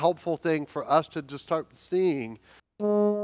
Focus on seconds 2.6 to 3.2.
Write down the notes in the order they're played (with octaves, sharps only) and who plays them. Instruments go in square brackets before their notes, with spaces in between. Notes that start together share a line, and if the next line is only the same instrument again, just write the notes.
[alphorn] G#3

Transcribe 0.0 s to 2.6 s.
helpful thing for us to just start seeing